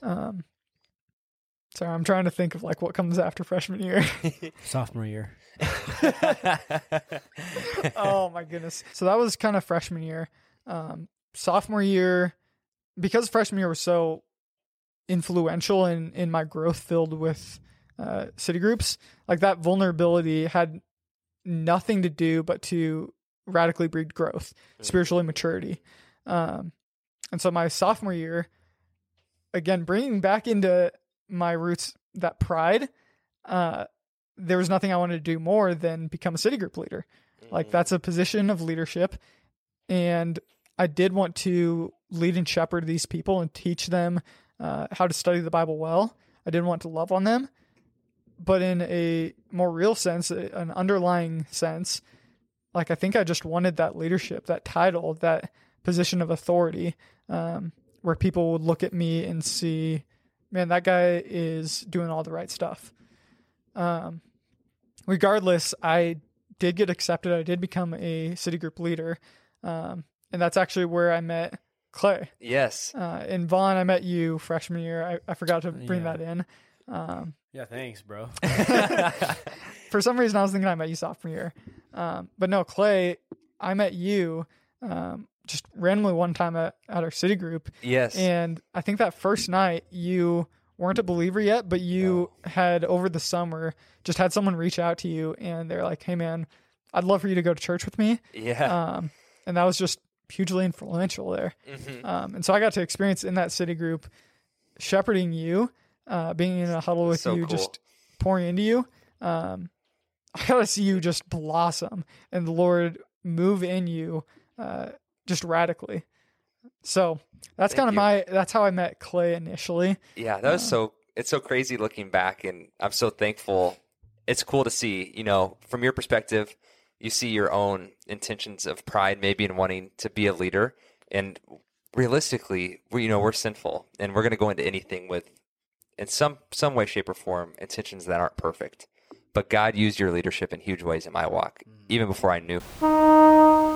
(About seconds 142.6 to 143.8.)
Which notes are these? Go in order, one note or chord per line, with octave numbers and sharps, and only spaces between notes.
D#4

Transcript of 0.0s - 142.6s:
Um, sorry, I'm trying to think of like what comes after freshman year. Sophomore year. oh my goodness! So that was kind of freshman year. Um, sophomore year, because freshman year was so influential in in my growth filled with uh, city groups, like that vulnerability had nothing to do but to radically breed growth, spiritual immaturity. Um, and so my sophomore year, again, bringing back into my roots that pride, uh, there was nothing I wanted to do more than become a city group leader. Like that's a position of leadership. And I did want to lead and shepherd these people and teach them uh, how to study the Bible well. I didn't want to love on them. But in a more real sense, an underlying sense, like I think I just wanted that leadership, that title, that position of authority, um, where people would look at me and see, man, that guy is doing all the right stuff. Um, regardless, I did get accepted. I did become a city group leader. Um, and that's actually where I met Clay. Yes. Uh, and Vaughn, I met you freshman year. I, I forgot to bring Yeah. that in. Um, Yeah, thanks, bro. for some reason, I was thinking I met you sophomore year. Um, but no, Clay, I met you um, just randomly one time at, at our city group. Yes. And I think that first night you weren't a believer yet, but you had over the summer just had someone reach out to you and they're like, hey, man, I'd love for you to go to church with me. yeah. Um, and that was just hugely influential there. Mhm. Um, and so I got to experience in that city group shepherding you, uh, being in a huddle with So you, cool. just pouring into you. Um, I got to see you just blossom and the Lord move in you uh, just radically. So that's kind of my that's how I met Clay initially. Yeah, that was so. It's so crazy looking back, and I'm so thankful. It's cool to see, you know, from your perspective, you see your own intentions of pride, maybe in wanting to be a leader, and realistically, we, you know, we're sinful, and we're going to go into anything with, in some some way, shape, or form, intentions that aren't perfect. But God used your leadership in huge ways in my walk, even before I knew